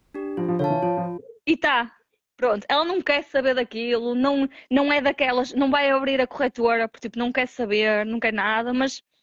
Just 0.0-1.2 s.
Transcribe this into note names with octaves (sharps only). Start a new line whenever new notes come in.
D4 G4
F3 F4
F3
D3 C#5 F5 A5
E3
F3 F4
F3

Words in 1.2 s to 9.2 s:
E tá. Pronto, ela não quer saber daquilo, não, não é daquelas, não vai abrir a corretora porque tipo, não quer saber, não quer nada, mas